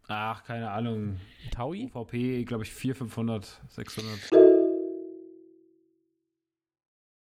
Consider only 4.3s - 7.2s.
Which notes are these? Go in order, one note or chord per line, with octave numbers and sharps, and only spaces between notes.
E4 F#4 A4 A#4 D#5 E5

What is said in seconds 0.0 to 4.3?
Ach, keine Ahnung. Taui? VP, glaube ich, 400, 500, 600.